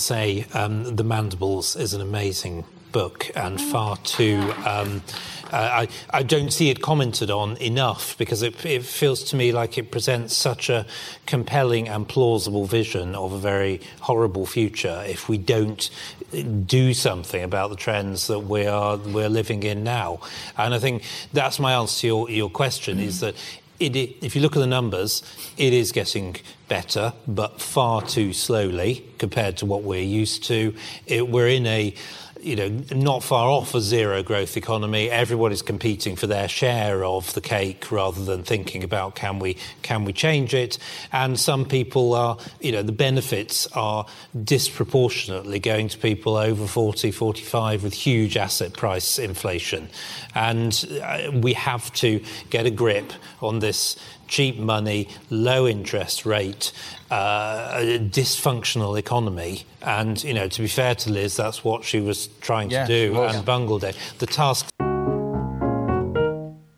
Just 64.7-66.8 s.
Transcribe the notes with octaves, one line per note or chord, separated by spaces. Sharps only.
C#2 F#4
C#3 G#3
C2
A#2 G#3 C#4 F4
F1 F#4
D#3 A#4